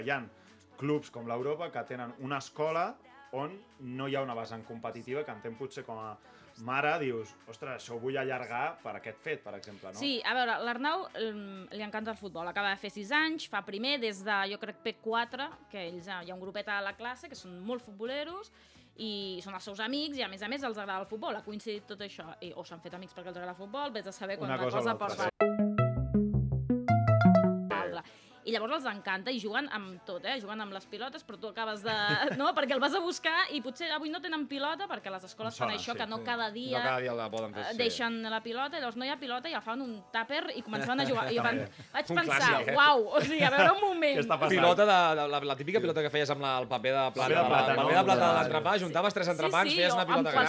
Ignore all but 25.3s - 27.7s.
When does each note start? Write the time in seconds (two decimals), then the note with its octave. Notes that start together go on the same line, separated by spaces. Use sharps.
25.41 G#3 E5
25.59 G#3
25.78 B2 E5
25.97 C2
26.14 G#3
26.34 C2
26.52 C2
26.70 B3
26.88 A2 F5
27.08 A2 E5
27.21 F#3 F5
27.35 E5
27.44 F#3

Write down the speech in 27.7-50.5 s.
l'altra. I llavors els encanta i juguen amb tot, eh? Juguen amb les pilotes, però tu acabes de... No? perquè el vas a buscar i potser avui no tenen pilota perquè les escoles fan Solen, això, sí, que no sí. cada dia, No cada dia la poden fer, sí. deixen la pilota, i llavors no hi ha pilota i agafan un tàper i començaven a jugar. I jo van, vaig Un pensar, clàssic, eh? uau, o sigui, a veure un moment. Pilota de, de, la, la típica pilota que feies amb la, el paper de plata, Paper de plata, el no? paper de plata de Sí. l'entrepà, juntaves tres entrepans, sí, sí, feies una pilota gran.